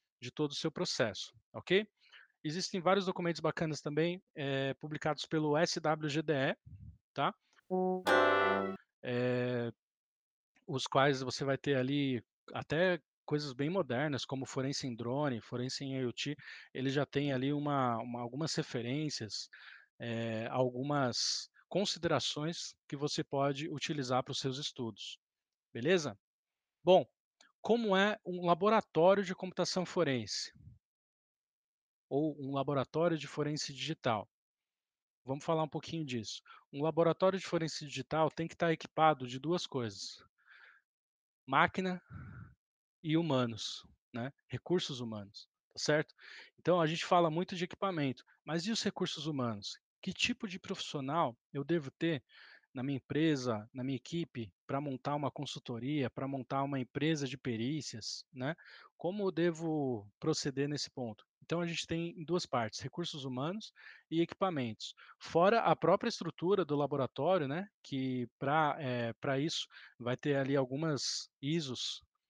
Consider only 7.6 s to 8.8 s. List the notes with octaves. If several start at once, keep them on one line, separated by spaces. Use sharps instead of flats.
F#3
G2 G3 G#3 C4 D4 F#4 E5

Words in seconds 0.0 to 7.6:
de todo o seu processo, ok? Existem vários documentos bacanas também, eh, publicados pelo SWGDE, tá?